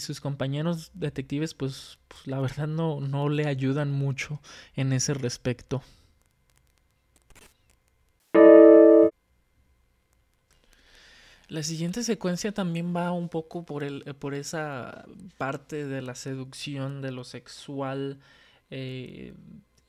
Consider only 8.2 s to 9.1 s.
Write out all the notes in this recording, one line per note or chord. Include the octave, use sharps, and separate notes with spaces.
E4 A4 D5 D#5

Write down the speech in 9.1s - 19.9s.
La siguiente secuencia también va un poco por, el, eh, por esa parte de la seducción, de lo sexual eh,